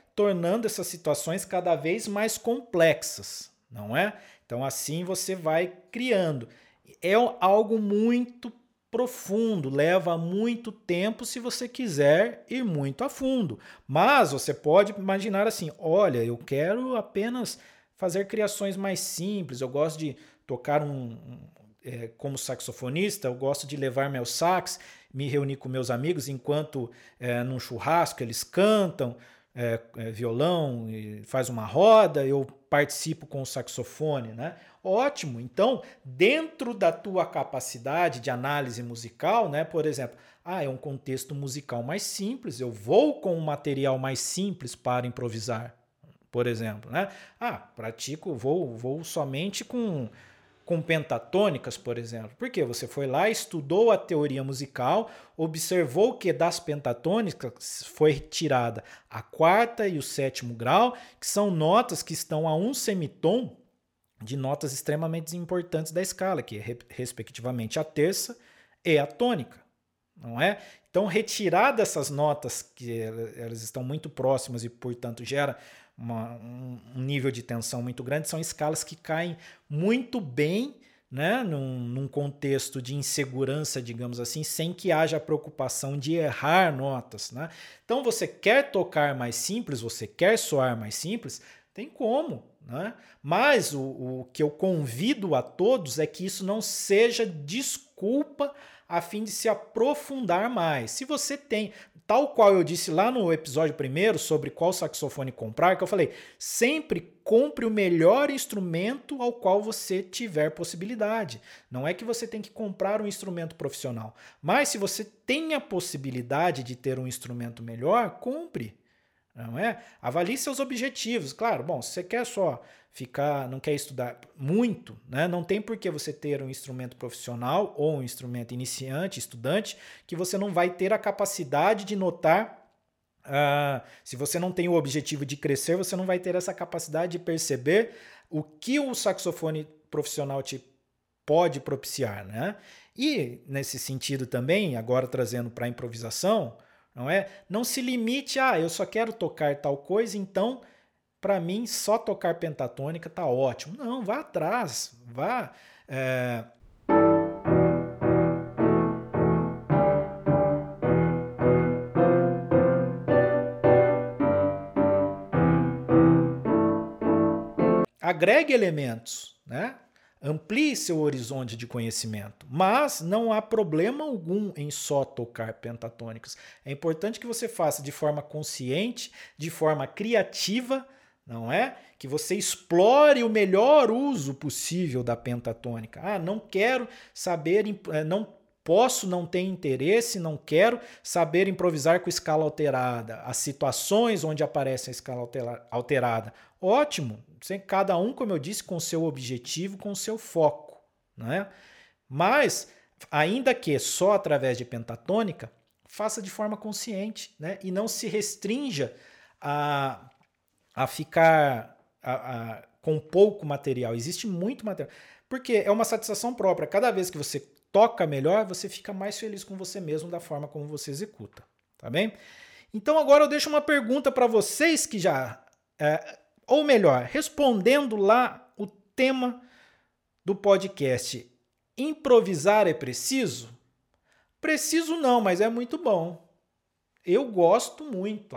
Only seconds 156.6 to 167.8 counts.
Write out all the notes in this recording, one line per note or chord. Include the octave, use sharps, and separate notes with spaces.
G2 E3 G3 D4 A4
E2 B2 G3
E2 B2 G3
E2 B2 A3
E2 B2 A3
D2 D3 G3
D2 D3 G3
E2 B2 B3
E2 B2 B3
C3 F3 B3 F4 C5
C3 F3 B3 F4 C5
B2 B3 D4 G4 D5
B2 B3 D4 G4 D5
G2 D3 G3
G2 D3 G3
E2 C3 E3 B3
E2 C3 E3 B3
G2 E3 A3
G2 E3 A3
D3 F3 A3 C4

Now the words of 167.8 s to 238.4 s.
agregue elementos, né? Amplie seu horizonte de conhecimento, mas não há problema algum em só tocar pentatônicas. É importante que você faça de forma consciente, de forma criativa, não é? Que você explore o melhor uso possível da pentatônica. Ah, não quero saber, eh, não posso não ter interesse, não quero saber improvisar com escala alterada, as situações onde aparece a escala alterada. Ótimo, cada um, como eu disse, com seu objetivo, com seu foco, não é? Mas ainda que só através de pentatônica, faça de forma consciente, né? E não se restrinja a a ficar a, a, com pouco material. Existe muito material. Porque é uma satisfação própria. Cada vez que você toca melhor, você fica mais feliz com você mesmo da forma como você executa. Tá bem? Então agora eu deixo uma pergunta para vocês que já. É, ou melhor, respondendo lá o tema do podcast. Improvisar é preciso? Preciso não, mas é muito bom. Eu gosto muito,